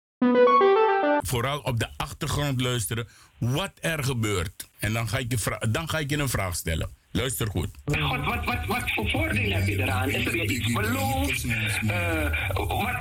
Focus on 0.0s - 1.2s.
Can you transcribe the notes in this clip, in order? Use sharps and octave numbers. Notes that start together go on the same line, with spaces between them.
B3
B4
C#6
G4
A4
G4
D4